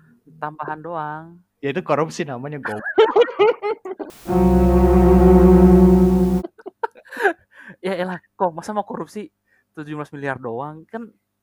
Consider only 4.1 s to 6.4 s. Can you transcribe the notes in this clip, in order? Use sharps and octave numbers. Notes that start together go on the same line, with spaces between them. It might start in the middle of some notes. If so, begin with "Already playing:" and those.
C2 F3 F#3